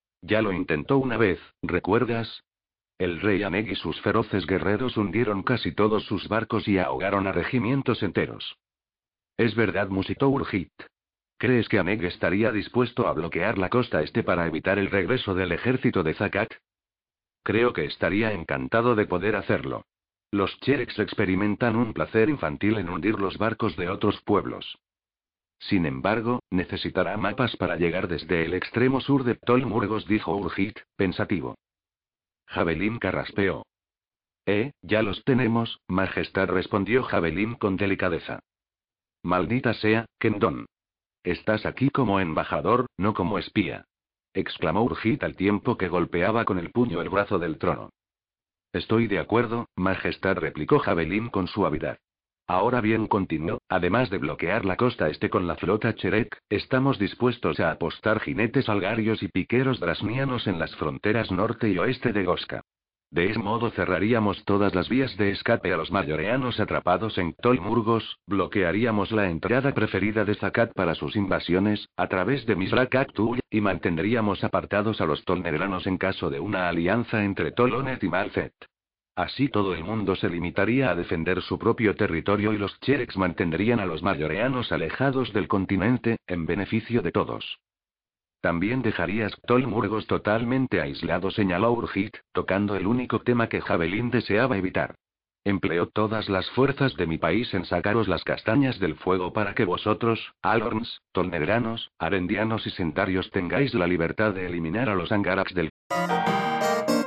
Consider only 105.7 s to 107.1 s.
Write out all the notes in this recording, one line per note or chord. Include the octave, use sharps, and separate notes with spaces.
F3 D#4 C#5 F5 B5
F1 A#4 F#5 G5
C2 D#3 F3 G3
A#3
A3 A#3 A#4 D#5
A#3 C#4 D4 C5 F#5 C#6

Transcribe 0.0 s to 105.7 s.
Ya lo intentó una vez, ¿recuerdas? El rey Aneg y sus feroces guerreros hundieron casi todos sus barcos y ahogaron a regimientos enteros. Es verdad, musitó Urgit. ¿Crees que Aneg estaría dispuesto a bloquear la costa este para evitar el regreso del ejército de Zakat? Creo que estaría encantado de poder hacerlo. Los Chereks experimentan un placer infantil en hundir los barcos de otros pueblos. Sin embargo, necesitará mapas para llegar desde el extremo sur de Ptolmurgos, dijo Urgit, pensativo. Javelin carraspeó. Eh, ya los tenemos, Majestad, respondió Javelin con delicadeza. Maldita sea, Kendon. Estás aquí como embajador, no como espía. Exclamó Urgit al tiempo que golpeaba con el puño el brazo del trono. Estoy de acuerdo, Majestad, replicó Javelin con suavidad. Ahora bien, continuó, además de bloquear la costa este con la flota Cherek, estamos dispuestos a apostar jinetes algarios y piqueros drasnianos en las fronteras norte y oeste de Goska. De ese modo cerraríamos todas las vías de escape a los mayoreanos atrapados en Tolmurgos, bloquearíamos la entrada preferida de Zakat para sus invasiones, a través de Misrakaktul, y mantendríamos apartados a los tolneranos en caso de una alianza entre Tolonet y Malzet. Así todo el mundo se limitaría a defender su propio territorio y los Chereks mantendrían a los mayoreanos alejados del continente, en beneficio de todos. También dejarías Tolmurgos totalmente aislado, señaló Urgit, tocando el único tema que Javelin deseaba evitar. Empleo todas las fuerzas de mi país en sacaros las castañas del fuego para que vosotros, Alorns, Tolnegranos, Arendianos y Sentarios tengáis la libertad de eliminar a los Angaraks del